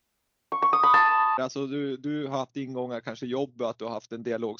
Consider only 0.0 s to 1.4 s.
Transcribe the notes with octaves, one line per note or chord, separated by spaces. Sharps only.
C#6
C#6
D#6
B5
A5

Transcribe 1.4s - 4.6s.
Alltså du, du har haft ingångar, kanske jobb och att du har haft en dialog